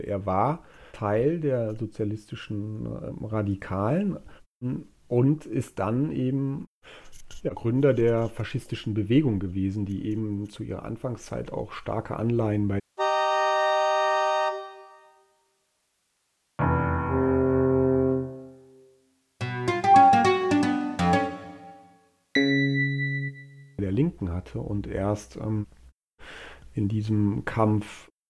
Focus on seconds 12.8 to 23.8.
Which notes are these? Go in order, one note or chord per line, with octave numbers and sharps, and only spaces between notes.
G4 D#5 A#5
F1 E2
C3
B2
F4
G4
C#4
A#3
F#4
D4
B3
F2
C#4
C#3 B6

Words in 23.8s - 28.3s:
der Linken hatte und erst ähm, in diesem Kampf